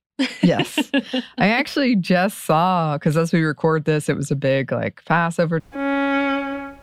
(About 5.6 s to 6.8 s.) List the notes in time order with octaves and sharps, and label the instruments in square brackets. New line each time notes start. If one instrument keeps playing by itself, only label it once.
[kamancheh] C#4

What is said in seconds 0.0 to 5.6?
Yes. I actually just saw, because as we record this, it was a big like Passover